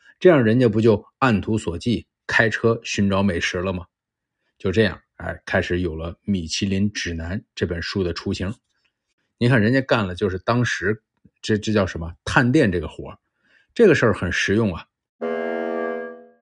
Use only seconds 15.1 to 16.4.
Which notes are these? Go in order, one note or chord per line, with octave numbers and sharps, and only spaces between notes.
E2 A#3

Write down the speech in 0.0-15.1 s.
这样人家不就按图索骥，开车寻找美食了吗？就这样，哎，开始有了《米其林指南》这本书的雏形。你看人家干了，就是当时这这叫什么探店这个活这个事儿很实用啊